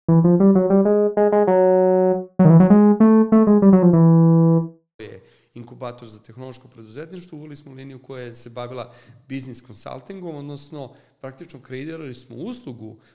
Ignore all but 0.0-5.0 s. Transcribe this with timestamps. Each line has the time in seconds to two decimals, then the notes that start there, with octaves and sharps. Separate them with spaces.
0.08 E3
0.24 F3
0.40 G3
0.55 F#3
0.70 G3
0.85 G#3
1.17 G#3
1.32 G#3
1.47 F#3
2.39 F#3
2.45 D#3
2.50 E3
2.60 F#3
2.70 G#3
3.00 A3
3.32 A3
3.47 G#3
3.62 G3
3.73 F#3
3.83 F3
3.93 E3